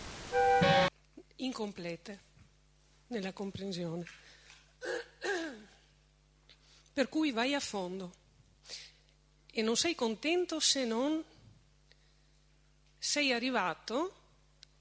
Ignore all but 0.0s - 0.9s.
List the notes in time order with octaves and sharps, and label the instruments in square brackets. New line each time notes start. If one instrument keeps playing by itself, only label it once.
[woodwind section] B4 G5
[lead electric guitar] F3 C#5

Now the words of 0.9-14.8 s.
incomplete nella comprensione. Per cui vai a fondo e non sei contento se non sei arrivato